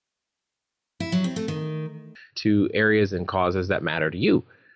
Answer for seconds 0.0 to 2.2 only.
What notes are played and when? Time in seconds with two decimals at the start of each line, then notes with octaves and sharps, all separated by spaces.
1.00 E4
1.12 F#3
1.24 C4
1.36 A3
1.48 D#3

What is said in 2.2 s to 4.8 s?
to areas and causes that matter to you.